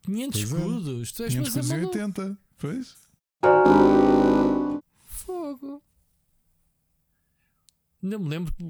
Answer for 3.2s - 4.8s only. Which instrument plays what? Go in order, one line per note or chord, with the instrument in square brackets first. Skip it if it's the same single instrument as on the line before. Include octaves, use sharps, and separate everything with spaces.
[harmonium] D#3 [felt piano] F#4 C5 D5 [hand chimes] G#5 A#5 F6
[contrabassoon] G#1 [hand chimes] D4 [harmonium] G4 B4